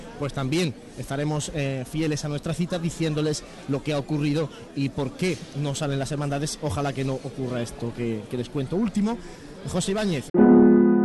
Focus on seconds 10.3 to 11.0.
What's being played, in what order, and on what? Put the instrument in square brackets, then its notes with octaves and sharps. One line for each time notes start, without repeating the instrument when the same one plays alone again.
[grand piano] F3 G#3 B3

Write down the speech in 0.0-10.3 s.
pues también estaremos eh, fieles a nuestra cita diciéndoles lo que ha ocurrido y por qué no salen las hermandades. Ojalá que no ocurra esto que, que les cuento. Último, José Ibáñez.